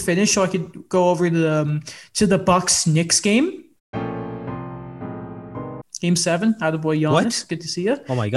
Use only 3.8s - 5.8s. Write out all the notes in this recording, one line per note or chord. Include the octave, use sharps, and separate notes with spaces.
B1 A#2 F3 A3 C#4 G5
C2 C3 F3 C6
B1 A2 F3 G#3 C4
C2 C3 D#3 G#3 B3 C6